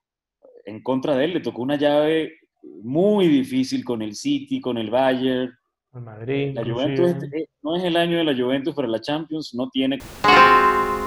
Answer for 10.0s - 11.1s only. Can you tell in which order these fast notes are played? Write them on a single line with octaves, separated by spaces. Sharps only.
G#3 F#4 F4 C4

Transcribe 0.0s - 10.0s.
en contra de él le tocó una llave muy difícil con el City, con el Bayern, El Madrid, la. Juventus este- eh, no es el año de la Juventus para la Champions, no tiene